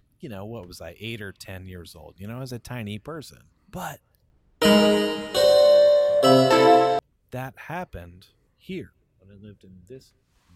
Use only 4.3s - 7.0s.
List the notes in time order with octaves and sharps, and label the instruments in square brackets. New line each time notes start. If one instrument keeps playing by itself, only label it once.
[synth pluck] G#3 A#4 [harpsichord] D#4 D#5 B5
[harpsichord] F#4 C5 [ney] D5
[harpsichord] C3 E5 B5 [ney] F5
[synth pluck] E4 A4 [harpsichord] C5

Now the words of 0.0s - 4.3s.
you know, what was I, eight or ten years old? You know, I was a tiny person. But